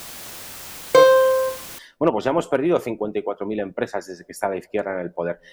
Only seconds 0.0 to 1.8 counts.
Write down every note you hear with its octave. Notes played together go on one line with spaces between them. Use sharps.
C5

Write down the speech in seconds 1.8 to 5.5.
Bueno, pues ya hemos perdido 54.000 empresas desde que está la izquierda en el poder.